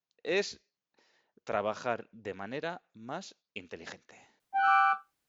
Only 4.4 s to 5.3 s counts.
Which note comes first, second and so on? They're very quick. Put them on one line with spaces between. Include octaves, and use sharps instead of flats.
G5 F#6 E6 D6